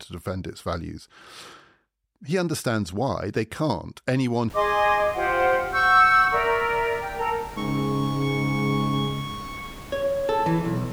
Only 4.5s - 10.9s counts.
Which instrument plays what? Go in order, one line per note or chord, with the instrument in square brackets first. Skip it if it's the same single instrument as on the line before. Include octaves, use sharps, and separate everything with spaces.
[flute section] G#4 D#5 C6 D6
F4 G4 C5 F#5
F#5 C#6 E6 G6
A#4 D5 E5
G5
A4 A#4 A#5
[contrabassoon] G#2 [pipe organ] C#3 G#3 C#4 [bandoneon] C#6
[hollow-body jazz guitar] C#5
A4
E3
B1